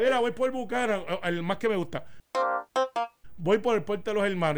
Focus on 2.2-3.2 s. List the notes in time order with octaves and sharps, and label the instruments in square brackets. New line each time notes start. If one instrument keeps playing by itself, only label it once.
[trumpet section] A#3 D4 G4 C5 F5 [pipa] C4
[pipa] C4
A#3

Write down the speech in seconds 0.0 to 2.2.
Mira, voy por el Bucara, el más que me gusta.